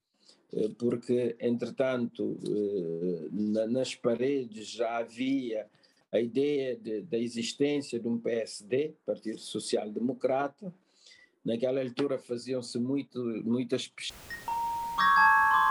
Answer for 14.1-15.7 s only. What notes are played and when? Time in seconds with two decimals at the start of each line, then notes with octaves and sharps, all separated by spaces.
14.30 A#6
14.48 A#5
14.98 C#6 D6 E6 G6 G#6 A#6
15.16 A5 G#6
15.51 C6 D6